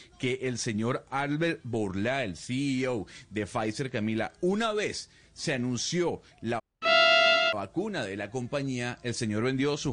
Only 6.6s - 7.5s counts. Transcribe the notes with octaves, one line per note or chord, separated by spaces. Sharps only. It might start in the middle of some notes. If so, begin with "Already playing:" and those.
E5 F5